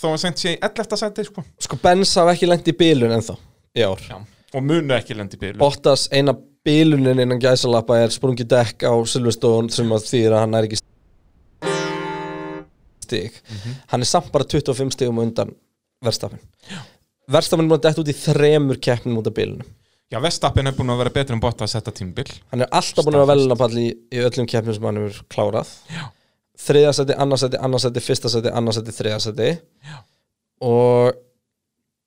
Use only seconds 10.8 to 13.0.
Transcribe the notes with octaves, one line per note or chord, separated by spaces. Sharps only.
D#3 F3 G4